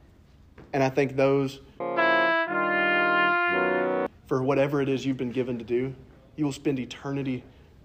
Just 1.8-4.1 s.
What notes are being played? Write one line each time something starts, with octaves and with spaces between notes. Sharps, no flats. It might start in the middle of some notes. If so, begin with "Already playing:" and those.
Already playing: C#3 F3 A#3
E4
G2 D#3 G3 F4
F#2 D#3 F#3 B3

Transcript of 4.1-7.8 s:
for whatever it is you've been given to do, you will spend eternity